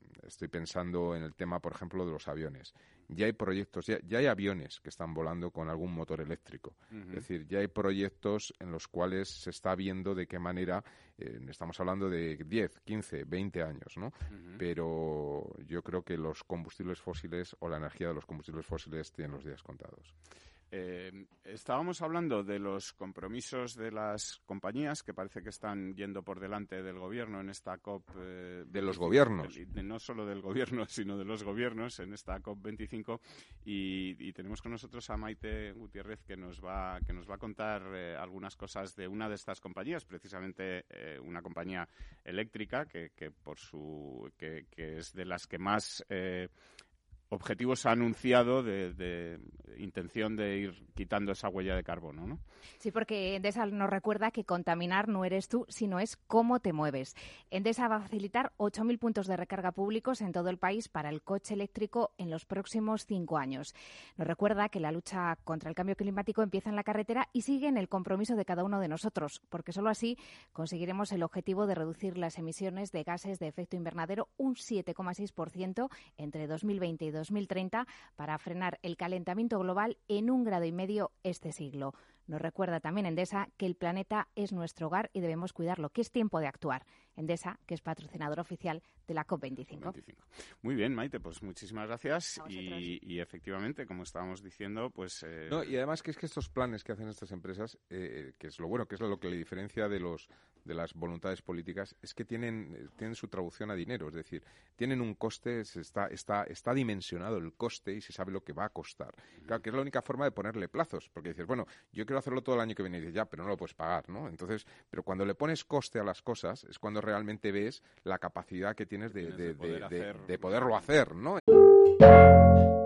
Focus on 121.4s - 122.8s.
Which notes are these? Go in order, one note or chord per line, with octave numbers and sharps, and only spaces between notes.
G4 A4
F1 A3 C#5 F5